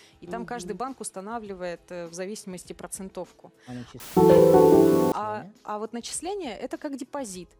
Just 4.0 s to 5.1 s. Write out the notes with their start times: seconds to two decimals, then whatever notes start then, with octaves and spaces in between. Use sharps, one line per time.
4.16 E3 F#4 A4
4.30 C5
4.35 G4 B4
4.53 D4 F#4 A4
4.72 E4 G4
4.91 B3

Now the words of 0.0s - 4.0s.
И там угу. каждый банк устанавливает э, в зависимости процентовку. А начисление?